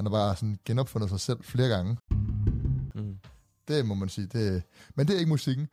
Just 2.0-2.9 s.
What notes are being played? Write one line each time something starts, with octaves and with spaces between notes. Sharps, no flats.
G#2
G#2
A#2
C3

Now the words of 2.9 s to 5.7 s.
Mm. Det må man sige. Det, men det er ikke musikken.